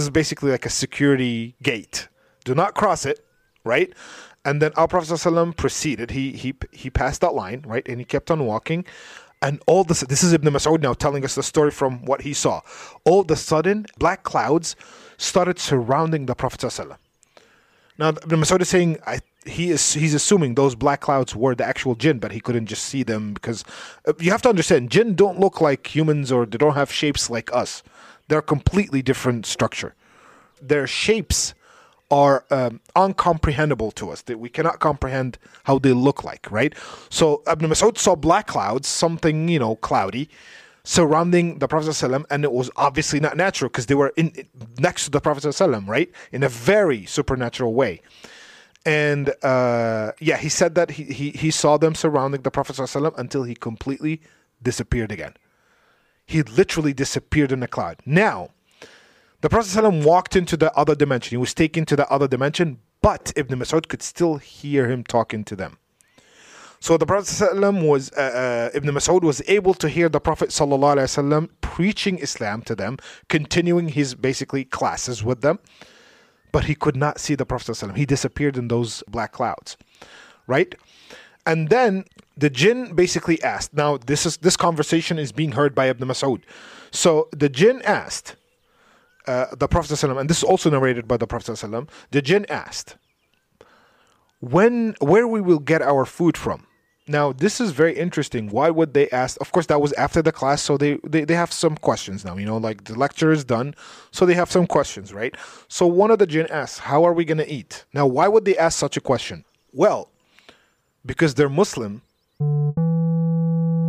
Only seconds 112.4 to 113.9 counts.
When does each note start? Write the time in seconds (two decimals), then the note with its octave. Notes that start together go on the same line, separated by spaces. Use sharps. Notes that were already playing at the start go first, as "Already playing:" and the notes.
Already playing: D3
112.77 E3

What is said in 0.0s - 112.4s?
is basically like a security gate. Do not cross it right? And then our Prophet ﷺ proceeded. He he he passed that line, right? And he kept on walking. And all this this is Ibn Mas'ud now telling us the story from what he saw. All of a sudden, black clouds started surrounding the Prophet ﷺ. Now Ibn Mas'ud is saying I, he is he's assuming those black clouds were the actual jinn, but he couldn't just see them because uh, you have to understand jinn don't look like humans or they don't have shapes like us. They're completely different structure. Their shapes are um, uncomprehendable to us that we cannot comprehend how they look like right so ibn mas'ud saw black clouds something you know cloudy surrounding the prophet ﷺ, and it was obviously not natural because they were in next to the prophet ﷺ, right in a very supernatural way and uh, yeah he said that he, he, he saw them surrounding the prophet ﷺ until he completely disappeared again he literally disappeared in a cloud now the Prophet walked into the other dimension. He was taken to the other dimension, but Ibn Mas'ud could still hear him talking to them. So the Prophet was, uh, uh, Ibn Mas'ud was able to hear the Prophet ﷺ preaching Islam to them, continuing his basically classes with them, but he could not see the Prophet. ﷺ. He disappeared in those black clouds, right? And then the jinn basically asked. Now this is this conversation is being heard by Ibn Mas'ud. So the jinn asked, uh, the Prophet ﷺ, and this is also narrated by the Prophet ﷺ, the jinn asked, when, where we will get our food from. Now, this is very interesting. Why would they ask? Of course, that was after the class, so they, they, they have some questions now. You know, like the lecture is done, so they have some questions, right? So one of the jinn asks, How are we going to eat? Now, why would they ask such a question? Well, because they're Muslim,